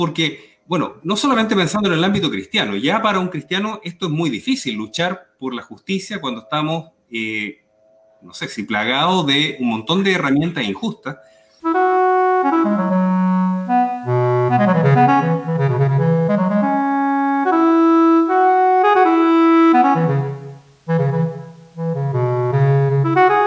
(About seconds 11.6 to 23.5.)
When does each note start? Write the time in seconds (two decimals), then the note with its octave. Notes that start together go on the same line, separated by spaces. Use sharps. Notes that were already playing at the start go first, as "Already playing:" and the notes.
11.64 E4
11.74 F#4
12.44 C#4
12.52 E4
12.65 G#3
12.77 F#3
12.90 F#3
13.67 B3
14.05 B2
14.50 B3
14.59 G#3
14.67 F#3
14.74 E3
14.83 C#3
14.95 B3
15.08 C#4
15.22 E3
15.47 E3
15.58 C#3
15.69 B2
15.79 C#3
15.89 C#3
15.98 E3
16.29 G#3
16.37 F#3
16.49 G#3
16.62 C#4
17.45 F#4
17.52 E4
18.29 F#4
18.83 G#4
18.95 F#4
19.05 E4
19.74 B3
19.83 C#4
19.95 E3
20.08 C#3
20.88 E3
20.99 C#3
21.12 E3
21.75 E3
21.94 C#3
22.13 B2
22.52 C#3
22.90 C#3
23.04 E4
23.16 F#4
23.29 G#4